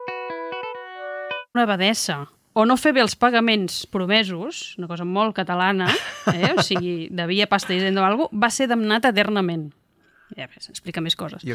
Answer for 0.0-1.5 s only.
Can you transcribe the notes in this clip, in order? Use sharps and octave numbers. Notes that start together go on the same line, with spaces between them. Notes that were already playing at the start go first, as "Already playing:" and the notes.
Already playing: B4
F#4
E4
F#4
A4
F#4
D5
B4